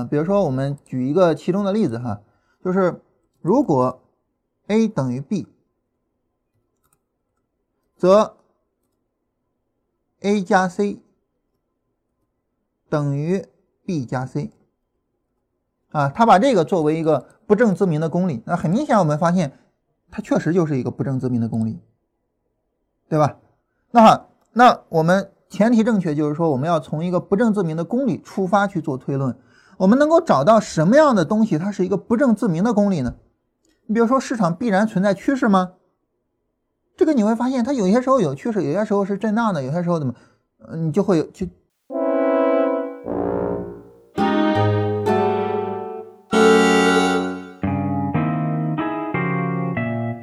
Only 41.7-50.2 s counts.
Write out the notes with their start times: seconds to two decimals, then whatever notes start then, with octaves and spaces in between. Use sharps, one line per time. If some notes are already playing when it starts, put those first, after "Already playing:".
41.92 C4 C#4 E4 B4
43.06 A#1 F#2
44.18 G#3 A3 C#4 D#4 F4 G4
44.55 G#2 G#4 G5
45.06 G3 A3 F#4 A4
46.33 F#2 A3 G4 A4 F#5 F6
47.63 G2 C#3
48.14 D#3 A#3 C4 D#4 E4
48.78 D#4 E4 F#4 G#4 E5
49.14 C#3 F3 F#4 G4 A#4 C5
49.77 A#2 E5